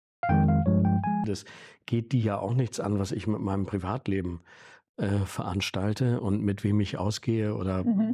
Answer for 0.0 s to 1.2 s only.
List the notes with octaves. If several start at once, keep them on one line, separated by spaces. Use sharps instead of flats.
F5
F2 D#3 G#3 G5
F5
G2 F3 G#3 C#5
G5
F3 G#3 G#5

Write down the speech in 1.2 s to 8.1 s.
Das geht die ja auch nichts an, was ich mit meinem Privatleben äh, veranstalte und mit wem ich ausgehe oder, Mhm.